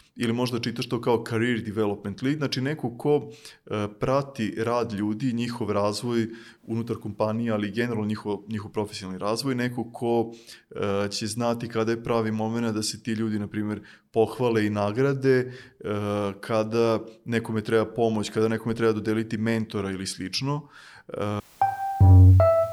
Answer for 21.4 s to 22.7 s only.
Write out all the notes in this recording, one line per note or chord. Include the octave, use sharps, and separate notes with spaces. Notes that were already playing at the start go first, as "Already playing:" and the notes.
G5
F#2
E5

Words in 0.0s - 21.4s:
ili možda čitaš to kao career development lead, znači neko ko e, prati rad ljudi, njihov razvoj unutar kompanije, ali generalno njihov, njihov profesionalni razvoj, neko ko e, će znati kada je pravi moment da se ti ljudi, na primjer, pohvale i nagrade, e, kada nekome treba pomoć, kada nekome treba dodeliti mentora ili slično.